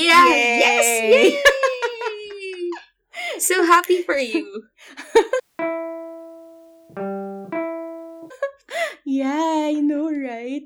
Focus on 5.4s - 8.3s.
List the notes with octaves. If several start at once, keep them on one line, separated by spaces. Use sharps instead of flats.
E4
G3
E4